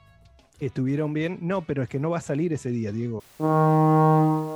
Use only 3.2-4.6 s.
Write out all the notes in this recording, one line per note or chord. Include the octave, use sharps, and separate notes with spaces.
D#3